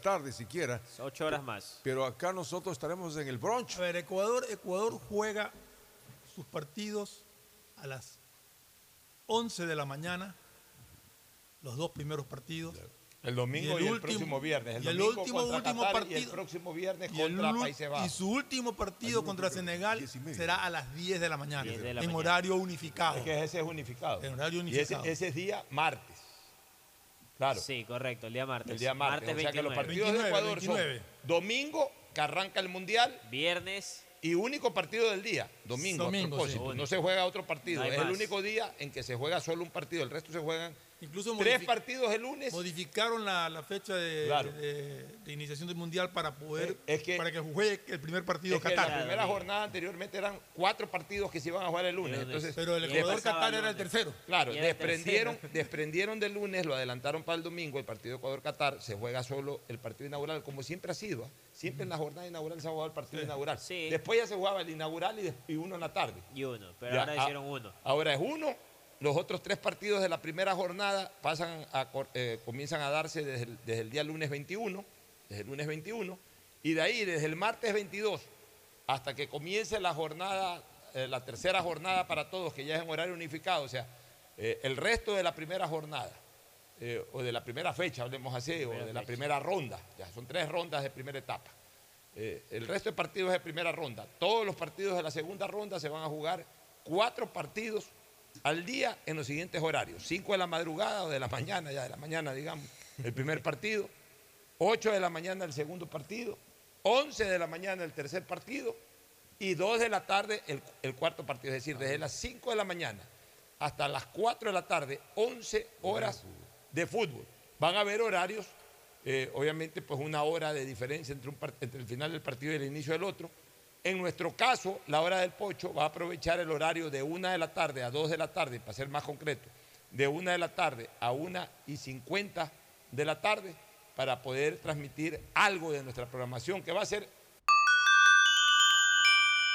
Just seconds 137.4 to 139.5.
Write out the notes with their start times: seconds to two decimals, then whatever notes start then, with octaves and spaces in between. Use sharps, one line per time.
137.48 D6
137.67 F#6
137.86 G6
138.06 G6
138.26 F#7
138.37 G7
138.48 F#7
138.60 G7
138.71 F#7
139.05 D7